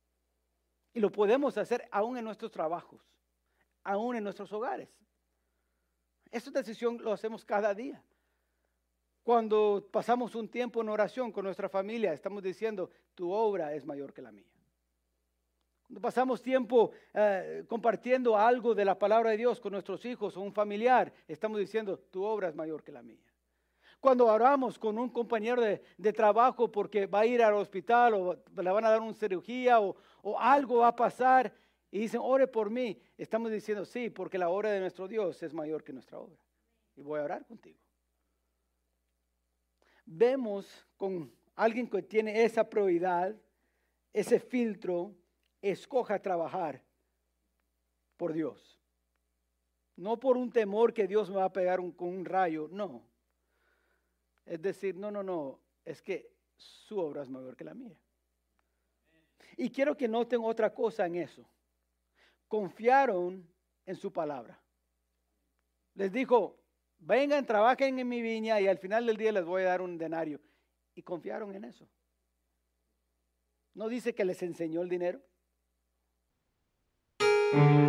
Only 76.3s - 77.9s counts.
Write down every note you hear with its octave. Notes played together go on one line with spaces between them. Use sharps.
G#4 A#4
D3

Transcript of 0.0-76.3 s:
Y lo podemos hacer aún en nuestros trabajos, aún en nuestros hogares. Esa decisión lo hacemos cada día. Cuando pasamos un tiempo en oración con nuestra familia, estamos diciendo, tu obra es mayor que la mía. Pasamos tiempo eh, compartiendo algo de la palabra de Dios con nuestros hijos o un familiar, estamos diciendo, tu obra es mayor que la mía. Cuando oramos con un compañero de, trabajo porque va a ir al hospital o le van a dar una cirugía o, o algo va a pasar y dicen, ore por mí, estamos diciendo, sí, porque la obra de nuestro Dios es mayor que nuestra obra. Y voy a orar contigo. Vemos con alguien que tiene esa prioridad, ese filtro, escoja trabajar por Dios. No por un temor que Dios me va a pegar con un rayo, no. Es decir, no, no, no, es que su obra es mayor que la mía. Y quiero que noten otra cosa en eso. Confiaron en su palabra. Les dijo, vengan, trabajen en mi viña y al final del día les voy a dar un denario. Y confiaron en eso. ¿No dice que les enseñó el dinero?